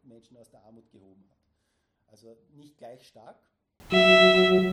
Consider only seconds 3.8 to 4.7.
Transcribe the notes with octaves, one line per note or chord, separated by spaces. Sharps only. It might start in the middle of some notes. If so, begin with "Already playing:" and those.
F#3 E5